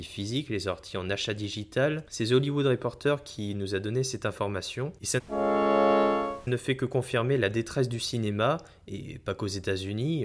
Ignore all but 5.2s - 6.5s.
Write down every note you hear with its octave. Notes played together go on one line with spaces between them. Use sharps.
G#3 C#4 F4 A4 C#5 F5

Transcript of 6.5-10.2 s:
ne fait que confirmer la détresse du cinéma et pas qu'aux États-Unis,